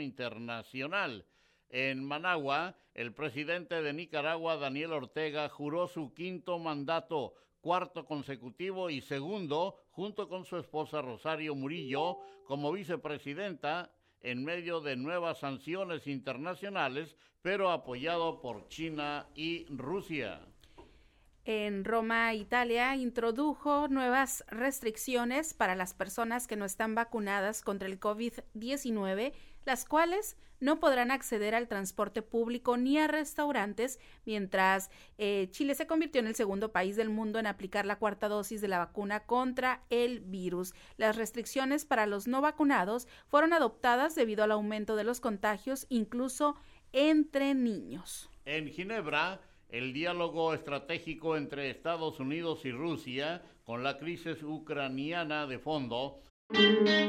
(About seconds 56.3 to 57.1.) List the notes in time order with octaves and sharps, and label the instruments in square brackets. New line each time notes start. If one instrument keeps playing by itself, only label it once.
[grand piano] A3
[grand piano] G#3 [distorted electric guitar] G4
[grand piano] A3
G#3
[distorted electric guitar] D#4